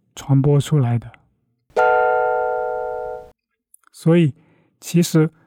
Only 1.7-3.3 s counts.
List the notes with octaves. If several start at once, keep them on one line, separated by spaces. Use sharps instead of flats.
A4 B4 D#5 F#5 A5 F6